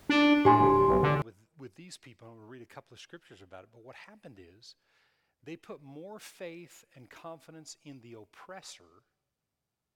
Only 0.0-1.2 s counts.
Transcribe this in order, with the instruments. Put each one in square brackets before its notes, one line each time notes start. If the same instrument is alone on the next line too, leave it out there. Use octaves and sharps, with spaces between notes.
[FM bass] D4
[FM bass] A2 [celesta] G4 G#5 C6
[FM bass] D1
B1
D3